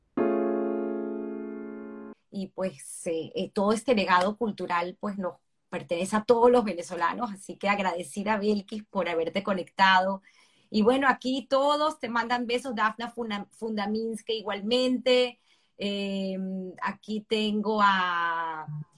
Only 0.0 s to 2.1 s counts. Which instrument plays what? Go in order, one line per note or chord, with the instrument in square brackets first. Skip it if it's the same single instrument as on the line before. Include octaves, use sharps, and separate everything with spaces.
[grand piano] A3 C#4 F4 G#4